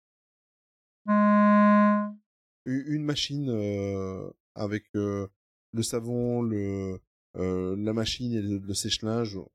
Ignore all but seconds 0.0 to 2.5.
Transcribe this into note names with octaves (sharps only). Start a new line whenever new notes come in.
G#3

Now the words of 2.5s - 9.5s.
Une machine euh, avec euh, le savon, le euh, la machine et le, le sèche-linge.